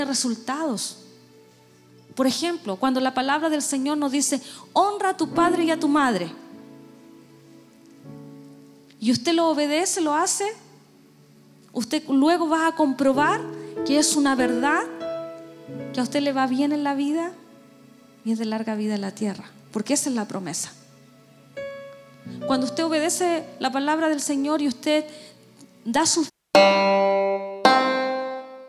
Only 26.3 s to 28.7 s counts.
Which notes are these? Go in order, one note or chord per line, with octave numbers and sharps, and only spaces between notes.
G3
C4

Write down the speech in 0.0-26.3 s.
resultados. Por ejemplo, cuando la palabra del Señor nos dice, honra a tu padre y a tu madre. Y usted lo obedece, lo hace, usted luego va a comprobar que es una verdad, que a usted le va bien en la vida y es de larga vida en la tierra. Porque esa es la promesa. Cuando usted obedece la palabra del Señor y usted da sus